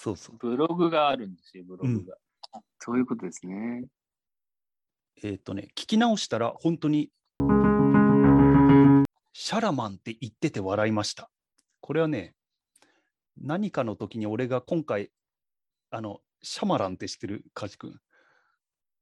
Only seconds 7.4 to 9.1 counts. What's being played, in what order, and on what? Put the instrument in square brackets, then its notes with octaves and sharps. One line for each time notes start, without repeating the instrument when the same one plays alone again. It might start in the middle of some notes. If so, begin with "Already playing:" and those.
Already playing: [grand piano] C#2
G#3
G#3
C#3
G#3
C#3
C#2
C#3
C#3
C#3
C#3